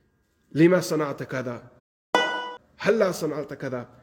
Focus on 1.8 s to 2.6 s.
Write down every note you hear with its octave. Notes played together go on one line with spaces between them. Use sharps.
B4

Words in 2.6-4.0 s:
halla sana'ata kada.